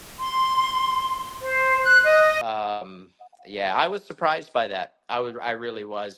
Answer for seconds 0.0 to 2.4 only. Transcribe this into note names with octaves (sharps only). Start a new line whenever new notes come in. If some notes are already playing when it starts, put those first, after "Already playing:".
C6
C5
F#6
D#5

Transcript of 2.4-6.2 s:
Um, yeah, I was surprised by that. I would, I really was.